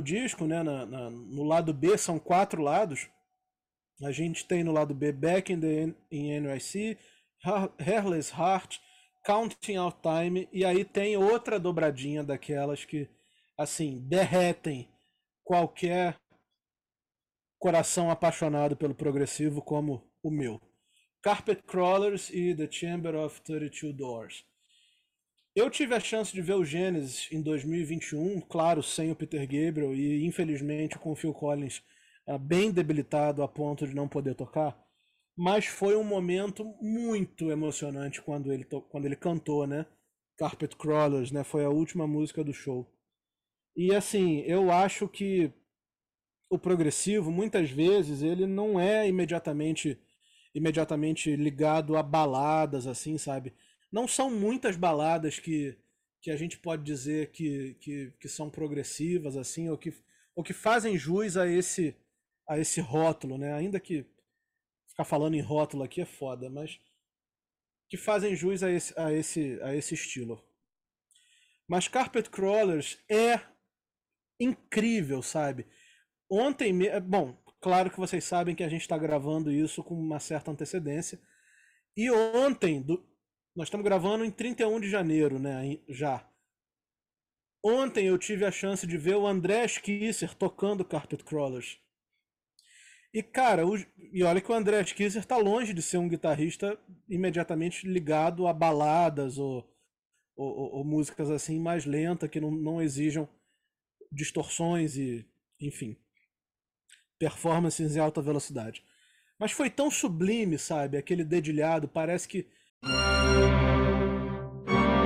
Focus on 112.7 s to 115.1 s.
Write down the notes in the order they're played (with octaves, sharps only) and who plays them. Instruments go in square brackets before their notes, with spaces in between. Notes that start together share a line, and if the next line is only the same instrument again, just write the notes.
[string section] C#2 C3 G3 F6
C#2 C3 G3 A#3 C#6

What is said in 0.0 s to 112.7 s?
disco, né? na- na- no lado B são quatro lados. A gente tem no lado B Back in the in NYC, Ha- Hairless Heart, Counting Out Time, e aí tem outra dobradinha daquelas que, assim, derretem qualquer coração apaixonado pelo progressivo como o meu. Carpet Crawlers e The Chamber of 32 Doors. Eu tive a chance de ver o Genesis em 2021, claro, sem o Peter Gabriel e infelizmente com o Phil Collins ah, bem debilitado a ponto de não poder tocar, mas foi um momento muito emocionante quando ele, quando ele cantou, né? Carpet Crawlers, né? Foi a última música do show. E assim, eu acho que o progressivo, muitas vezes, ele não é imediatamente imediatamente ligado a baladas, assim, sabe? Não são muitas baladas que, que a gente pode dizer que, que, que são progressivas, assim, ou que, ou que fazem jus a esse, a esse rótulo, né? Ainda que ficar falando em rótulo aqui é foda, mas que fazem jus a esse, a esse, a esse estilo. Mas Carpet Crawlers é incrível, sabe? Ontem, me- bom, claro que vocês sabem que a gente está gravando isso com uma certa antecedência. E ontem, do- nós estamos gravando em 31 de janeiro, né? Já. Ontem eu tive a chance de ver o André Kisser tocando Carpet Crawlers. E cara, o- e olha que o André Kisser tá longe de ser um guitarrista imediatamente ligado a baladas ou, ou- ou- ou músicas assim mais lentas que não, não exijam distorções e, enfim, performances em alta velocidade. Mas foi tão sublime, sabe? Aquele dedilhado, parece que